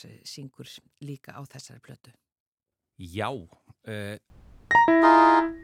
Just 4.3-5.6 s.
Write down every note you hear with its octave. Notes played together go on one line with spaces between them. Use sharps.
A#5 A#6
E4
D#4 F4 G#4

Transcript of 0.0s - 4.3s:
uh, syngur líka á þessari plötu. Já, uh,